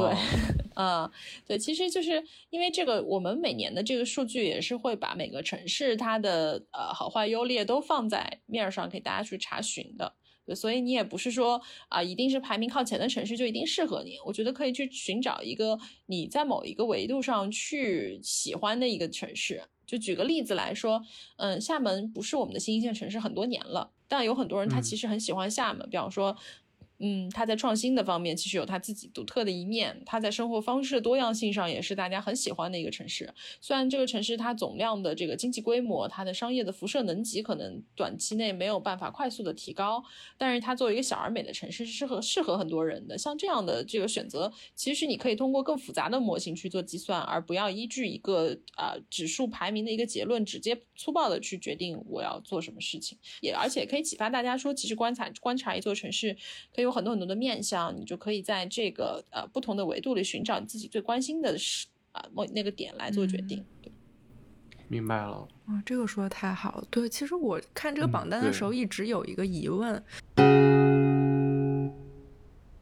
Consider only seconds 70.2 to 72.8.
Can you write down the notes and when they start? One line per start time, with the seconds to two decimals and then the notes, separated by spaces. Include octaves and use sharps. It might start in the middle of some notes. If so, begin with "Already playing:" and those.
70.37 C#3 F#4 G#4